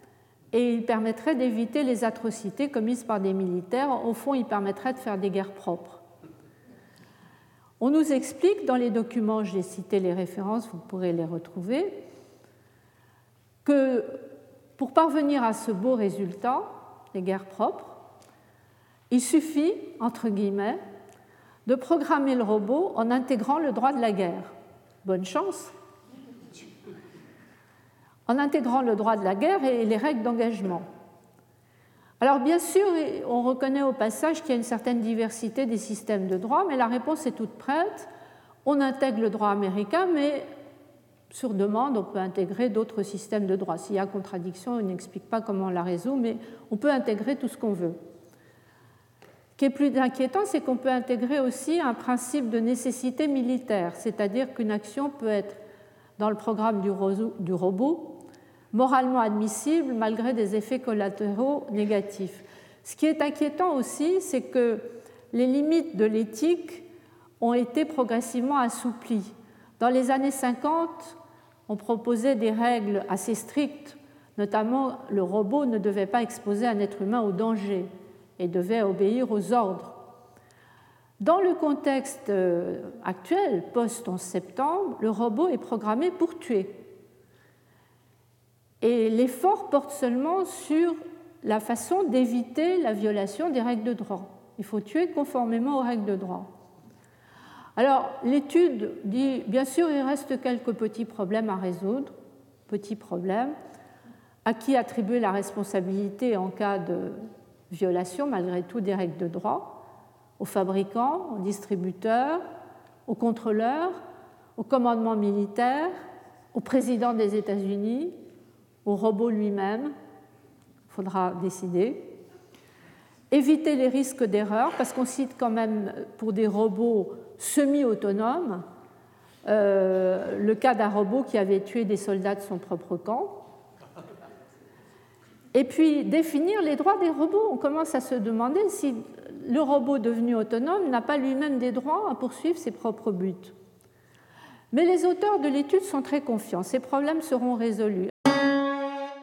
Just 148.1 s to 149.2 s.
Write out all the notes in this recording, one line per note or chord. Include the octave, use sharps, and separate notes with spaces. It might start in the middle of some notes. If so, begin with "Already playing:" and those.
C#4